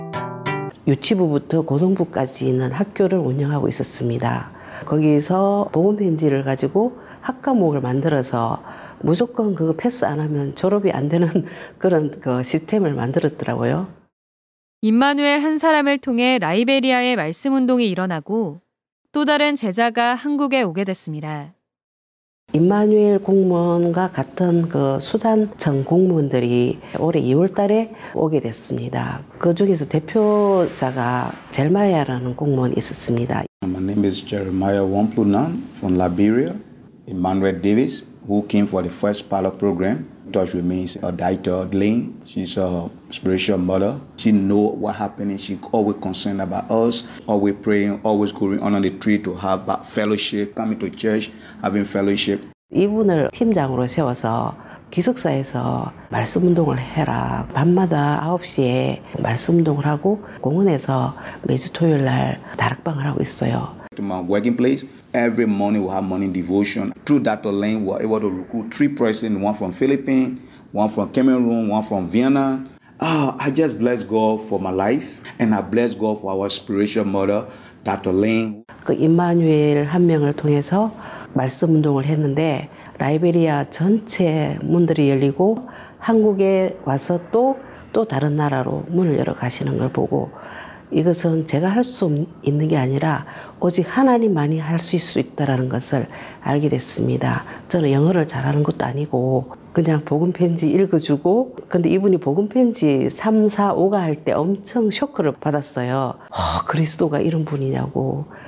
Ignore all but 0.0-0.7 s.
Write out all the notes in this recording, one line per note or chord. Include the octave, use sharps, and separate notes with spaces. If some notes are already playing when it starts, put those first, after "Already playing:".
Already playing: E3 G4
B2 G3
D3 G3 G4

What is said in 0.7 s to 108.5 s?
유치부부터 고등부까지 있는 학교를 운영하고 있었습니다. 거기서 복음 편지를 가지고 학과목을 만들어서 무조건 그거 패스 안 하면 졸업이 안 되는 그런 그 시스템을 만들었더라고요. 임마누엘 한 사람을 통해 라이베리아의 말씀 운동이 일어나고 또 다른 제자가 한국에 오게 됐습니다. 임마누엘 공무원과 같은 그 수산청 공무원들이 올해 2월 달에 오게 됐습니다. 그 중에서 대표자가 젤마야라는 공무원이 있었습니다. My name is Jeremiah Wamplunan from Liberia. Emmanuel Davis, who came for the first pilot program, touch with me, a doctor, Lane. She's a spiritual mother. She know what happening. She always concerned about us, always praying, always going on the tree to have fellowship, coming to church, having fellowship. 이분을 팀장으로 세워서 기숙사에서 말씀 운동을 해라. 밤마다 9시에 말씀 운동을 하고 공원에서 매주 토요일 날 다락방을 하고 있어요. To my working place, every morning we have morning devotion. Through that lane, we were able to recruit three persons, one from Philippines, one from Cameroon, one from Vienna. Ah, I just bless God for my life, and I bless God for our spiritual mother, Dr. Lane. 그 임마누엘 한 명을 통해서 말씀 운동을 했는데 라이베리아 전체 문들이 열리고 한국에 와서 또, 또 다른 나라로 문을 열어 가시는 걸 보고 이것은 제가 할 수 있는 게 아니라 오직 하나님만이 할 수 있을 수 있다는 것을 알게 됐습니다. 저는 영어를 잘하는 것도 아니고 그냥 복음 편지 읽어주고 근데 이분이 복음 편지 3, 4, 5가 할 때 엄청 쇼크를 받았어요. 어, 그리스도가 이런 분이냐고